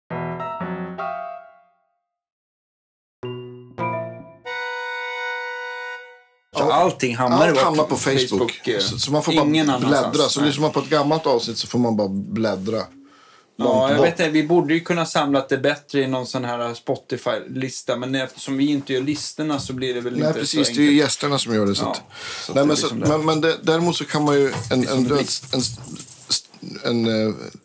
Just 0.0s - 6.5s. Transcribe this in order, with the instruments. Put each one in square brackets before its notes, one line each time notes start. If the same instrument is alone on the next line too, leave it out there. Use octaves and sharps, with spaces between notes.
[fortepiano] E2 B2
E5 A#5 E6
F2 F#3
E5 F5 G5 C#6 D#6 F6
[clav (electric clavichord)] B2 [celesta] F#4 F7
[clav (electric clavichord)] A#2 F3 E4 [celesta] C5 B5 D7
[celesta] E5
[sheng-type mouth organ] B4 F#5 A#5